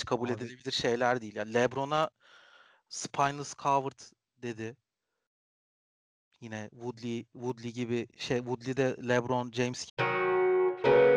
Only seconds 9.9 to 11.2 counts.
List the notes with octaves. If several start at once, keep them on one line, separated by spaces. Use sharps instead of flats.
D#3 F#3 C#4 F#4
C#3 F#3 A#3 C#4 B4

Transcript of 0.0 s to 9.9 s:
kabul Abi. edilebilir şeyler değil. Yani LeBron'a spineless covered dedi. Yine Woodley Woodley gibi şey Woodley de LeBron James